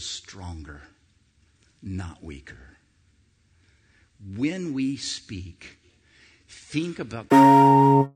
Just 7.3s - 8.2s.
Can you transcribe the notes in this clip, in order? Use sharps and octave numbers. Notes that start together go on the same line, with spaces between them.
C#3 A#5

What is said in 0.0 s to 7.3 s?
stronger, not weaker. When we speak, think about